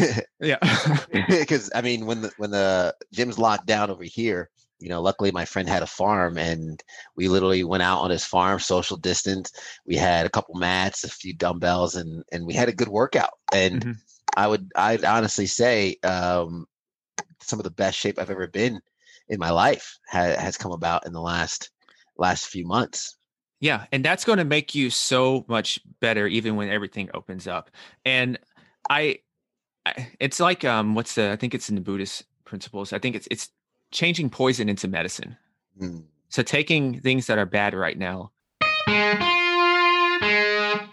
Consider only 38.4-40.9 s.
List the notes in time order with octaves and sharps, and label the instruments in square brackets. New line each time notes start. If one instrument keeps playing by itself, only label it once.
[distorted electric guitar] D#5
G#3
F4
G#3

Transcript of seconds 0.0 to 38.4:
yeah. Because I mean when the when the gym's locked down over here, you know, luckily my friend had a farm and we literally went out on his farm, social distance. We had a couple mats, a few dumbbells, and and we had a good workout. And mm-hmm. I would I'd honestly say um, some of the best shape I've ever been in my life ha- has come about in the last last few months. Yeah, and that's going to make you so much better even when everything opens up. And I, I it's like um what's the I think it's in the Buddhist principles. I think it's it's changing poison into medicine. Mm. So taking things that are bad right now,